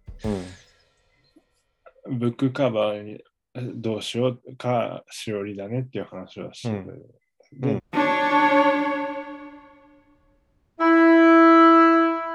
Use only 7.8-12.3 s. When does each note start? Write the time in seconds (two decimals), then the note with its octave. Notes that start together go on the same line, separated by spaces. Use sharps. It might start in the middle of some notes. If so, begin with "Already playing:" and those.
7.93 D4 C#5
10.79 E4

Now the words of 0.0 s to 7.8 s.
うんブックカバーにどうしようか、しおりだねっていう話をしてうん。